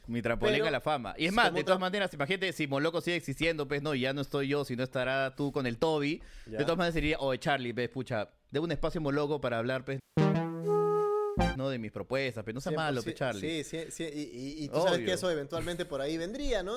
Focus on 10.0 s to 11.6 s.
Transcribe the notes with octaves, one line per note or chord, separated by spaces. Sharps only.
D#3 G3
E3
G#4
A1 F3 G5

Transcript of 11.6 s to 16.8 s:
¿no? De mis propuestas, pero no sea 100%, malo, pues, Charlie. Sí, sí, sí, y, y- y tú sabes que eso eventualmente por ahí vendría, ¿no?